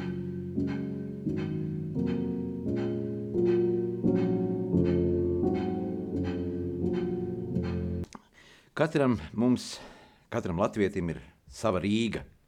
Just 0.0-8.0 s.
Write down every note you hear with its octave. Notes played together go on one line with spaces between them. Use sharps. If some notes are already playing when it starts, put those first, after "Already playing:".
Already playing: F#1 F#2 F3
F#2 C#3 G#3 C#4 F#4
G#1 F#2 D#3 F#3
F2 C3 F#3 A#3
A#2 G#3 C#4 F4
A#2 F#3 A#3 F4
A#1 G#2 F#3 C#4 F#4
F1 F2 C#3 F3
G#2 F#3 C4 F#4
F#1 F2 C#3 F3
A#1 A#2 F#3
F1 F2 C3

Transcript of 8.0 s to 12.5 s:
Katram mums, katram latvietim ir sava Rīga.